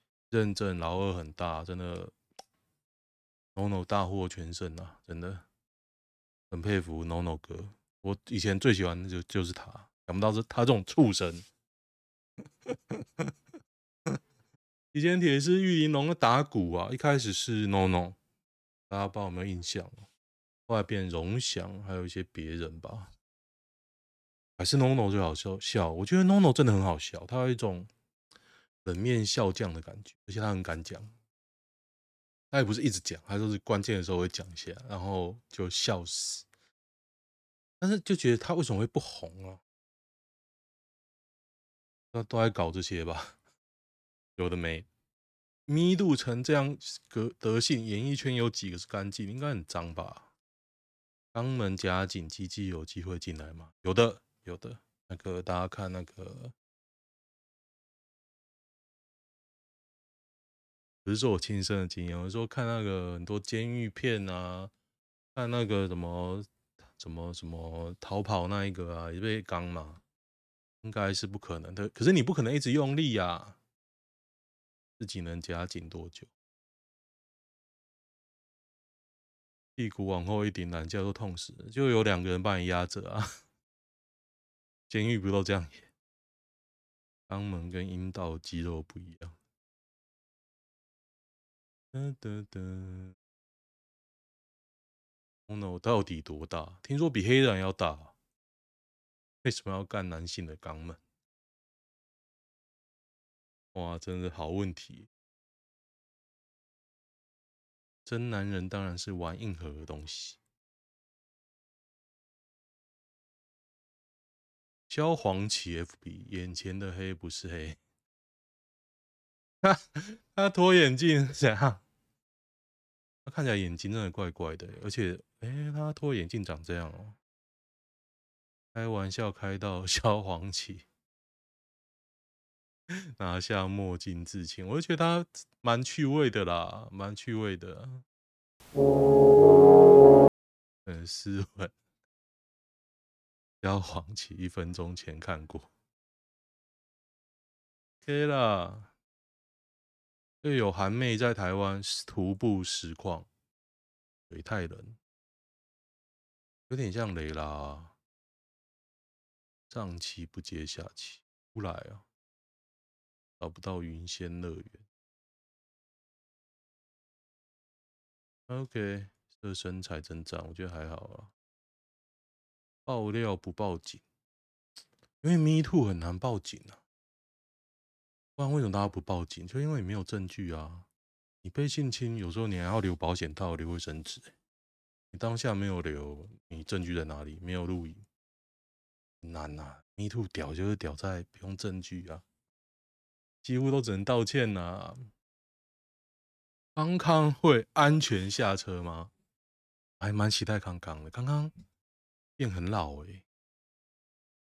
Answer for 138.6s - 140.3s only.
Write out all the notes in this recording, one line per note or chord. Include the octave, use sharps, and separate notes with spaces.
D2 C#3 G#4
F#2 D3
D2 C#3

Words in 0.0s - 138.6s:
认证老二很大，真的 NONO 大获全胜啊！真的 很佩服 NONO 哥。我以前最喜欢的就就是他，想不到是他这种畜生。以前铁狮玉玲珑的打鼓啊，一开始是 NONO，大家不知道有没有印象哦？后来变荣祥，还有一些别人吧。还是 NONO 最好笑笑，我觉得 NONO 真的很好笑，他有一种 冷面笑匠的感觉，而且他很敢讲。他也不是一直讲，他就是关键的时候会讲一下，然后就笑死。但是就觉得他为什么会不红啊？都都在搞这些吧？有的没，密度成这样个德性，演艺圈有几个是干净？应该很脏吧？肛门夹紧，鸡鸡有机会进来吗？有的，有的。那个大家看那个，不是说我亲身的经验，我是说看那个很多监狱片啊，看那个什么。什么什么逃跑那一个啊，也被肛嘛，应该是不可能的。可是你不可能一直用力呀、啊，自己能夹紧多久？屁股往后一顶，懒觉都痛死，就有两个人把你压着啊。监狱不都这样？肛门跟阴道肌肉不一样。哒哒哒。NONO 到底多大？听说比黑人要大。为什么要干男性的肛门？哇，真的好问题。真男人当然是玩硬核的东西。萧煌奇 FB，眼前的黑不是黑。他他脱眼镜怎样？他看起来眼睛真的怪怪的，而且。哎、他脱眼镜长这样哦、开玩笑开到 萧煌奇拿下墨镜自清，我就觉得他蛮趣味的啦，蛮趣味的，